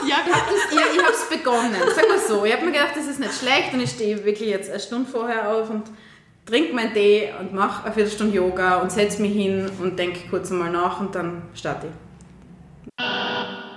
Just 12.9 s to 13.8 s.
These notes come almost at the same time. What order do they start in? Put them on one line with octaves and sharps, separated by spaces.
B3 D#4 G#3 G3 A#3